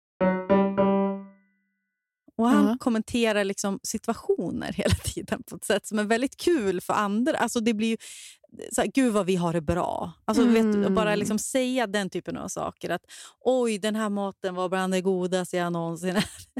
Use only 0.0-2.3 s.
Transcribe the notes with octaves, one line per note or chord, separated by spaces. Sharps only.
F#3
G3
G3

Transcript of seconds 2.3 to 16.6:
Och Han Ja. kommenterar liksom situationer hela tiden på ett sätt som är väldigt kul för andra. Alltså det blir ju, så här, Gud vad vi har det bra. Alltså, vet, Mm. bara liksom säga den typen av saker. Att Oj, den här maten var bland det godaste jag någonsin